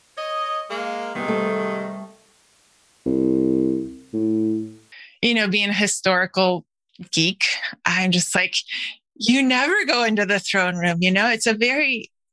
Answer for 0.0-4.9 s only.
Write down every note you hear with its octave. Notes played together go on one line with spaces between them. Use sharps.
C#5 D#5
G#3 A#3
G#2 C3 D#3 G3 B3 G#4
G3 A3 A4
C2
A2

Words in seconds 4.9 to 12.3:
you know, being a historical geek. I'm just like, you never go into the throne room. You know, it's a very,